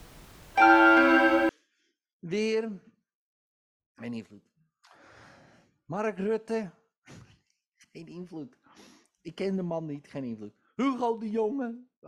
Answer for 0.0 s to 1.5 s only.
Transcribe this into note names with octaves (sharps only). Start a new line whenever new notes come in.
E4 C#5 G5 A5 F6 G6
C4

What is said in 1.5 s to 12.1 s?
Weer. Geen invloed. Mark Rutte. Geen invloed. Ik ken de man niet, geen invloed. Hugo de Jonge.